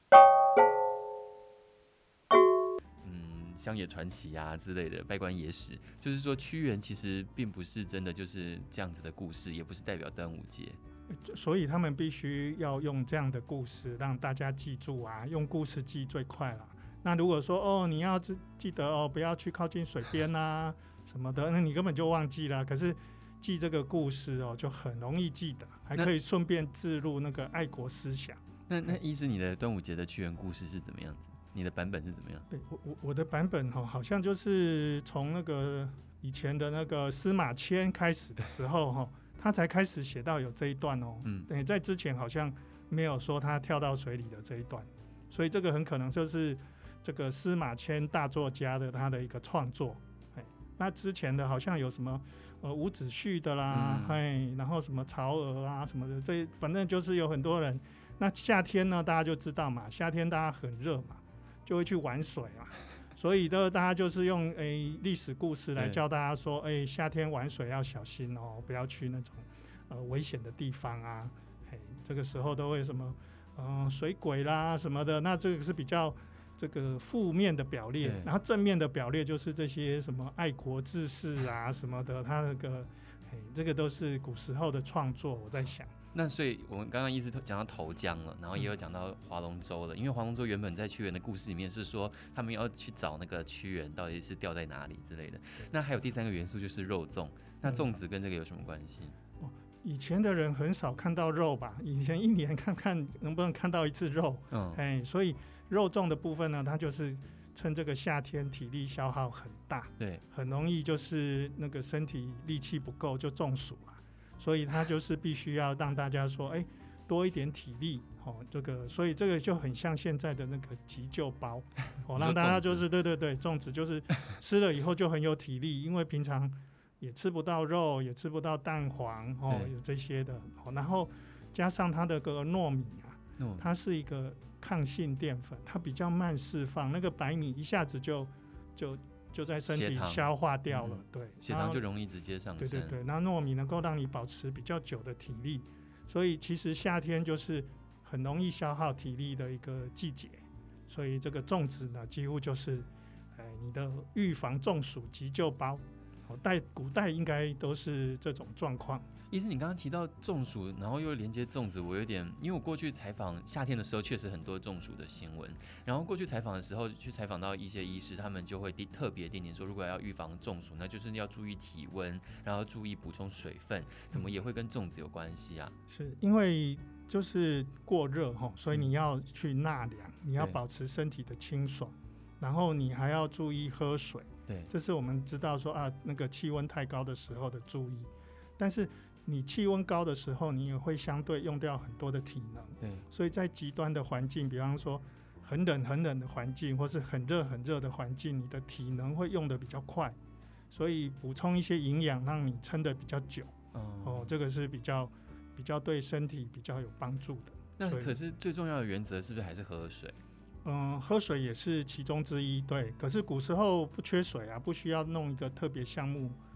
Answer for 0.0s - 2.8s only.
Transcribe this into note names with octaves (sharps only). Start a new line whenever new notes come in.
C#5 D#5 G5 C#6 D#6
G#4 C5 F5 A5
F#4 G#4 E5 C#6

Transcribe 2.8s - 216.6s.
嗯乡野传奇啊之类的稗官野史，就是说屈原其实并不是真的就是这样子的故事，也不是代表端午节。所以他们必须要用这样的故事让大家记住啊，用故事记最快了。那如果说哦，你要记记得哦，不要去靠近水边啊什么的，那你根本就忘记了。可是记这个故事哦，就很容易记得，还可以顺便置入那个爱国思想。那那意思，你的端午节的屈原故事是怎么样子？你的版本是怎么样？对我我我的版本哈，好像就是从那个以前的那个司马迁开始的时候哈，他才开始写到有这一段哦。嗯，对，在之前好像没有说他跳到水里的这一段，所以这个很可能就是。这个司马迁大作家的他的一个创作，哎，那之前的好像有什么呃伍子胥的啦，哎、嗯，然后什么曹娥啊什么的，这反正就是有很多人。那夏天呢，大家就知道嘛，夏天大家很热嘛，就会去玩水啊，所以都大家就是用诶历史故事来教大家说，哎，夏天玩水要小心哦，不要去那种呃危险的地方啊，嘿，这个时候都会什么嗯、呃、水鬼啦什么的，那这个是比较。这个负面的表列，然后正面的表列就是这些什么爱国志士啊什么的，他那个，哎，这个都是古时候的创作。我在想，那所以我们刚刚一直讲到投江了，然后也有讲到划龙舟了，嗯、因为划龙舟原本在屈原的故事里面是说他们要去找那个屈原到底是掉在哪里之类的。那还有第三个元素就是肉粽，那粽子跟这个有什么关系？哦，以前的人很少看到肉吧？以前一年看看能不能看到一次肉，嗯，哎，所以。肉粽的部分呢，它就是趁这个夏天体力消耗很大，对，很容易就是那个身体力气不够就中暑了，所以它就是必须要让大家说，哎、欸，多一点体力，哦，这个，所以这个就很像现在的那个急救包，哦， 让大家就是对对对，粽子就是吃了以后就很有体力，因为平常也吃不到肉，也吃不到蛋黄，哦，有这些的，哦，然后加上它的个糯米啊。它是一个抗性淀粉，它比较慢释放，那个白米一下子就就就在身体消化掉了，对，血糖就容易直接上升。对对对，那糯米能够让你保持比较久的体力，所以其实夏天就是很容易消耗体力的一个季节，所以这个粽子呢，几乎就是，哎，你的预防中暑急救包。代古代应该都是这种状况。医师，你刚刚提到中暑，然后又连接粽子，我有点，因为我过去采访夏天的时候，确实很多中暑的新闻。然后过去采访的时候，去采访到一些医师，他们就会特别叮咛说，如果要预防中暑，那就是要注意体温，然后注意补充水分。怎么也会跟粽子有关系啊？是因为就是过热哈，所以你要去纳凉，你要保持身体的清爽，然后你还要注意喝水。对，这是我们知道说啊，那个气温太高的时候的注意。但是你气温高的时候，你也会相对用掉很多的体能。对，所以在极端的环境，比方说很冷很冷的环境，或是很热很热的环境，你的体能会用的比较快。所以补充一些营养，让你撑的比较久。嗯、哦，这个是比较比较对身体比较有帮助的。那可是最重要的原则是不是还是喝水？嗯，喝水也是其中之一，对。可是古时候不缺水啊，不需要弄一个特别项目